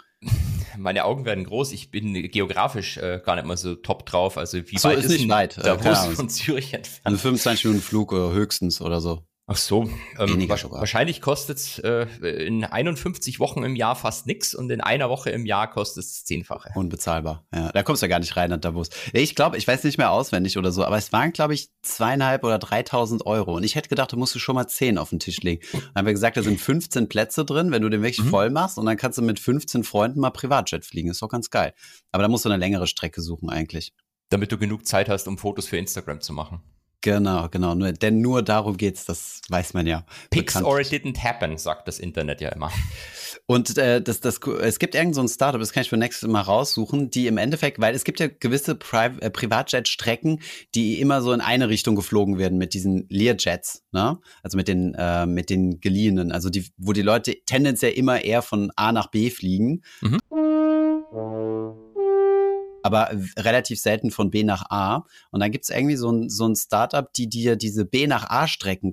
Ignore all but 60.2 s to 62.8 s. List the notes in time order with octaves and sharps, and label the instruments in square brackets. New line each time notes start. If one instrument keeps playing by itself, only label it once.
[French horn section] D#4
A2
G4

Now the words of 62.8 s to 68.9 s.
aber relativ selten von B nach A. Und dann gibt's irgendwie so ein, so ein Startup, die dir diese B nach A-Strecken